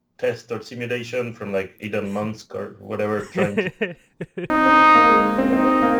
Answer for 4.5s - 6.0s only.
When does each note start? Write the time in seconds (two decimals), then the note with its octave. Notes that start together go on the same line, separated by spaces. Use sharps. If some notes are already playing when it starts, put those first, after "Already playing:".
Already playing: C4 D#4
4.66 C4
4.95 A#3
5.10 G#3
5.38 C4
5.53 C4 D#4
5.82 A#3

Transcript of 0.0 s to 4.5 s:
test or simulation from like Elon Musk or whatever, trying to,